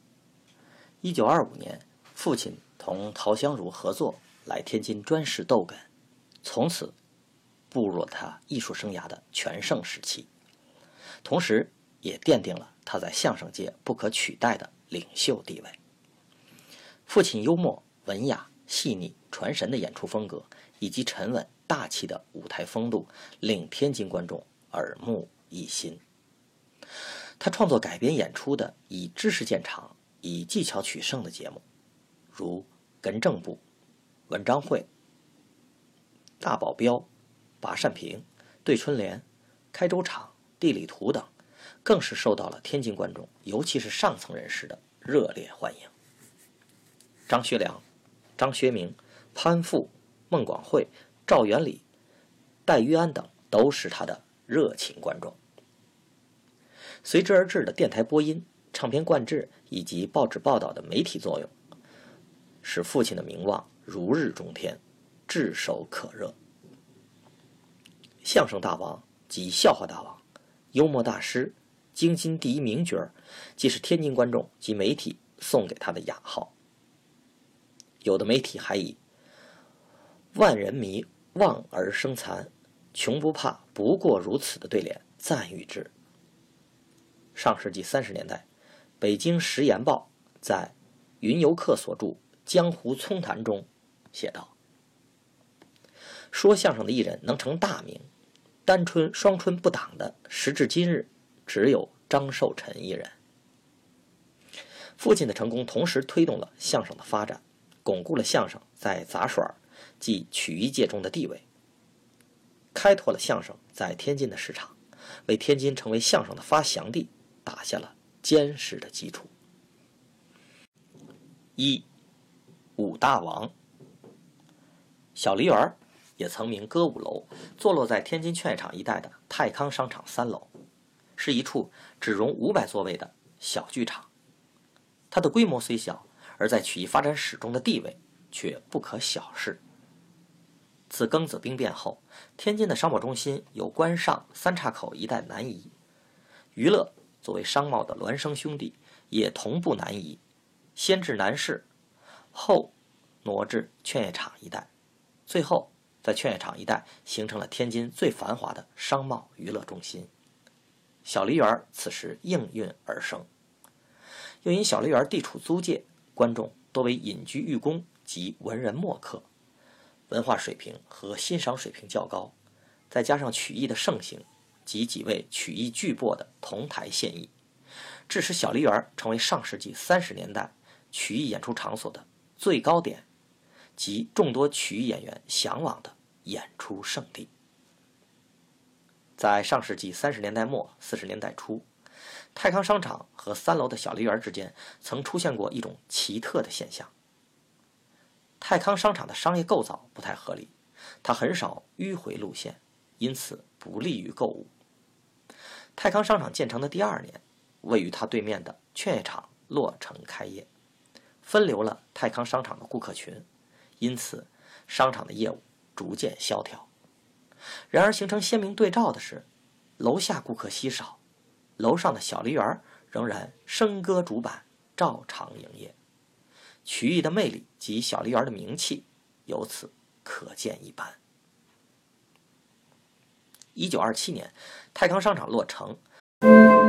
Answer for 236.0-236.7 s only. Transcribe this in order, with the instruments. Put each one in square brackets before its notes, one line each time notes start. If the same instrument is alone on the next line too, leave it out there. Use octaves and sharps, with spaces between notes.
[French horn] A3 [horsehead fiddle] C5